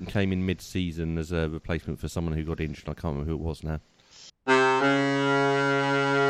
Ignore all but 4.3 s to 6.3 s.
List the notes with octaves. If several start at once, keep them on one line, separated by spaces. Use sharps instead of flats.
C3
C#3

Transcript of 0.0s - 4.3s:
came in mid-season as a replacement for someone who got injured. I can't remember who it was now.